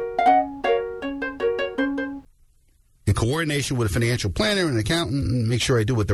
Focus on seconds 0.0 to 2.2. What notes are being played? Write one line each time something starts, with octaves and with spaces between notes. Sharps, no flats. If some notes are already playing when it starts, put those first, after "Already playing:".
Already playing: F#4 A#4
F5
C#4 D#5 F#5
F#4 A#4 C#5 F5
C#4 C#5
C5
F#4 A#4 C#5
C#5
C#4 C5
C5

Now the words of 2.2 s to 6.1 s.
in coordination with a financial planner and accountant and make sure I do it the